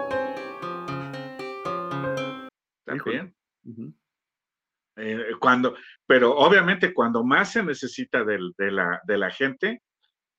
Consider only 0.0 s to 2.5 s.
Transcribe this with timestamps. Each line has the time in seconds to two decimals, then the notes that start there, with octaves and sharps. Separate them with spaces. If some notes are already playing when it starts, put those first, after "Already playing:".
Already playing: C#5 G#5
0.11 C4 C5
0.37 G4
0.62 F3
0.88 C#3
1.13 C4
1.39 G4
1.65 F3 C#5
1.91 C#3
2.04 C5
2.17 C4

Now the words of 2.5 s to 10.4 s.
También. Eh, cuando, pero obviamente cuando más se necesita de, la, de la gente,